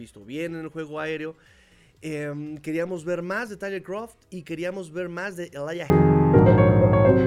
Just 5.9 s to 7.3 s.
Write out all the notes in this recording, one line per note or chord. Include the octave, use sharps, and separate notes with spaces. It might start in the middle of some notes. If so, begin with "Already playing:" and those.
Already playing: F2 C3 D#3 F#3 G#4
A#1 G#2 F#3 A#4
C5
C#5
C#5
C5
C#5
C3 F#3 C5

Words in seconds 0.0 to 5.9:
visto bien en el juego aéreo. Em, queríamos ver más de Tyler Croft y queríamos ver más de Elijah